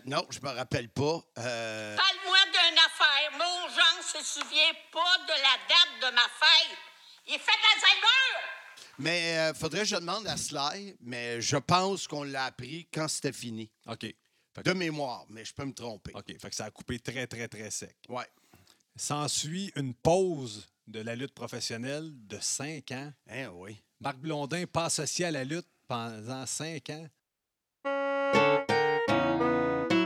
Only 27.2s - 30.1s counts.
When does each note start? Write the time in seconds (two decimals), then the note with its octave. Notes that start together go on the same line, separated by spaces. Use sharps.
27.85 C#4
28.33 D3 A4 C#5
28.69 D3 A#4 G5
29.08 E2 C#3 C#4 D#4
29.40 B3
29.90 F#3 E4